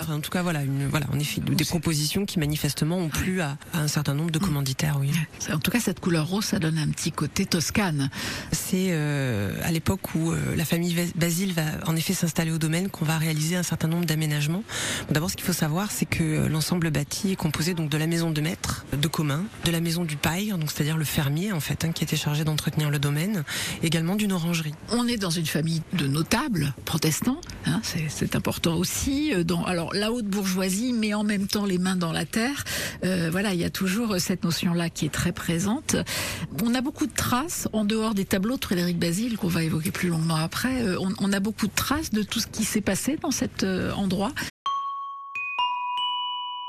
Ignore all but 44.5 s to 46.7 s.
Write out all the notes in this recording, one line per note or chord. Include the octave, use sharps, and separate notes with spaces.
C#6
D#7
B5
F#7